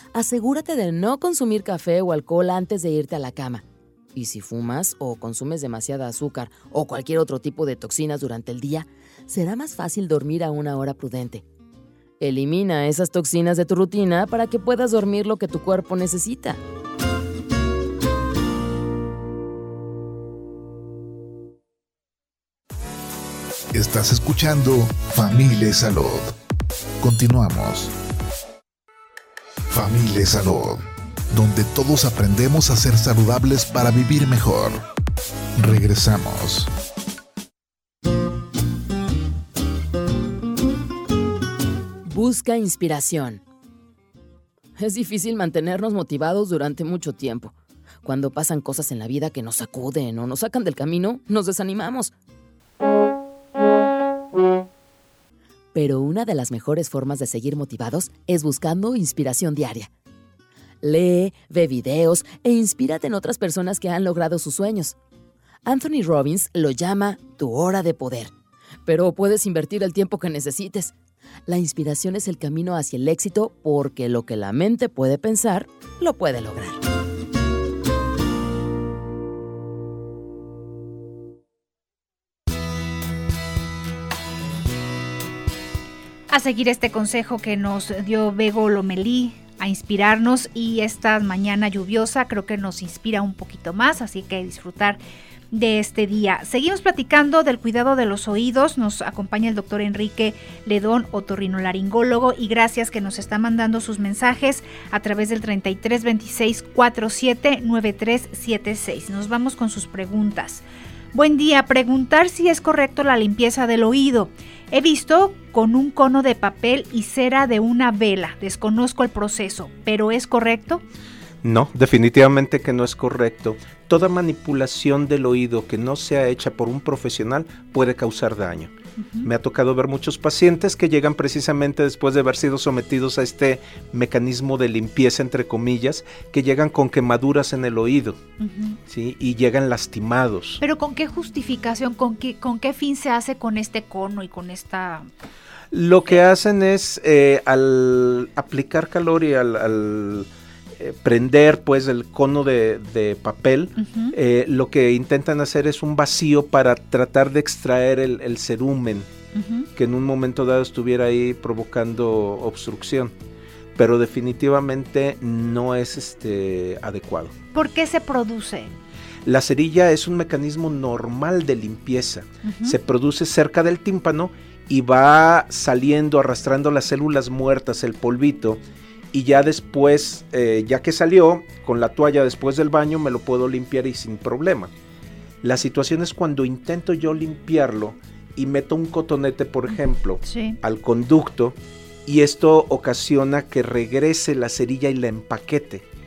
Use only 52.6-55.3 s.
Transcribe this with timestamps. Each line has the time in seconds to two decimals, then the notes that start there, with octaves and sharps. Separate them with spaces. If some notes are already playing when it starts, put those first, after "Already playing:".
52.81 G#3 C#4
53.57 G#3 C#4
54.34 F#3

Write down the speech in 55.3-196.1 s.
pero una de las mejores formas de seguir motivados es buscando inspiración diaria. Lee, ve videos e inspírate en otras personas que han logrado sus sueños. Anthony Robbins lo llama tu hora de poder, pero puedes invertir el tiempo que necesites. La inspiración es el camino hacia el éxito porque lo que la mente puede pensar, lo puede lograr. A seguir este consejo que nos dio Bego Lomelí, a inspirarnos y esta mañana lluviosa creo que nos inspira un poquito más, así que disfrutar de este día. Seguimos platicando del cuidado de los oídos. Nos acompaña el doctor Enrique Ledón, otorrinolaringólogo, y gracias que nos está mandando sus mensajes a través del 33 26 47 9376. Nos vamos con sus preguntas. Buen día, preguntar si es correcto la limpieza del oído. He visto con un cono de papel y cera de una vela. Desconozco el proceso, pero ¿es correcto? No, definitivamente que no es correcto. Toda manipulación del oído que no sea hecha por un profesional puede causar daño. Me ha tocado ver muchos pacientes que llegan precisamente después de haber sido sometidos a este mecanismo de limpieza, entre comillas, que llegan con quemaduras en el oído ¿sí? y llegan lastimados. Pero ¿con qué justificación, con qué, con qué fin se hace con este cono y con esta... Lo que hacen es eh, al aplicar calor y al eh, prender pues el cono de, papel, eh, lo que intentan hacer es un vacío para tratar de extraer el, cerumen que en un momento dado estuviera ahí provocando obstrucción. Pero definitivamente no es este adecuado. ¿Por qué se produce? La cerilla es un mecanismo normal de limpieza. Se produce cerca del tímpano y va saliendo, arrastrando las células muertas, el polvito, y ya después, eh, ya que salió, con la toalla después del baño me lo puedo limpiar y sin problema. La situación es cuando intento yo limpiarlo y meto un cotonete, por ejemplo, al conducto y esto ocasiona que regrese la cerilla y la empaquete.